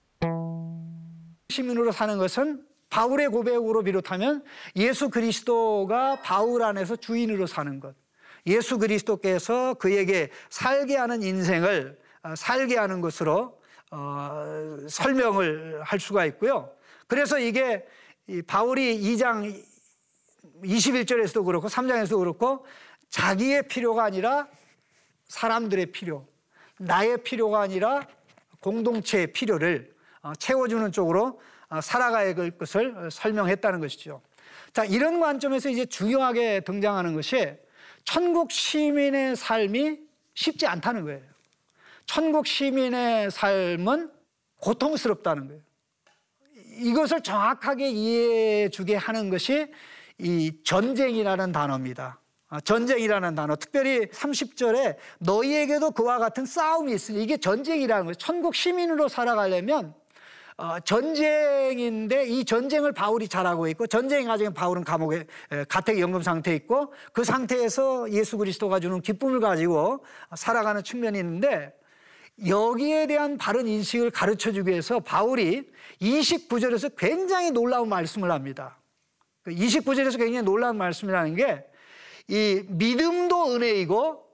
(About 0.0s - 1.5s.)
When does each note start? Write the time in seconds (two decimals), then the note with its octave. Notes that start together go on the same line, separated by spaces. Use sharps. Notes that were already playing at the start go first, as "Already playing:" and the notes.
0.22 E3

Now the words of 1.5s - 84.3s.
시민으로 사는 것은 바울의 고백으로 비롯하면 예수 그리스도가 바울 안에서 주인으로 사는 것. 예수 그리스도께서 그에게 살게 하는 인생을 어, 살게 하는 것으로 어, 설명을 할 수가 있고요. 그래서 이게 바울이 2장 21절에서도 그렇고 3장에서도 그렇고 자기의 필요가 아니라 사람들의 필요, 나의 필요가 아니라 공동체의 필요를 어, 채워주는 쪽으로 어, 살아가야 할 것을 설명했다는 것이죠. 자, 이런 관점에서 이제 중요하게 등장하는 것이 천국 시민의 삶이 쉽지 않다는 거예요. 천국 시민의 삶은 고통스럽다는 거예요. 이것을 정확하게 이해해 주게 하는 것이 이 전쟁이라는 단어입니다. 아, 전쟁이라는 단어. 특별히 30절에 너희에게도 그와 같은 싸움이 있으니 이게 전쟁이라는 거예요. 천국 시민으로 살아가려면 어, 전쟁인데 이 전쟁을 바울이 잘하고 있고 전쟁 과정에 바울은 감옥에 가택 연금 상태에 있고 그 상태에서 예수 그리스도가 주는 기쁨을 가지고 살아가는 측면이 있는데 여기에 대한 바른 인식을 가르쳐 주기 위해서 바울이 29절에서 굉장히 놀라운 말씀을 합니다. 29절에서 그 굉장히 놀라운 말씀이라는 게이 믿음도 은혜이고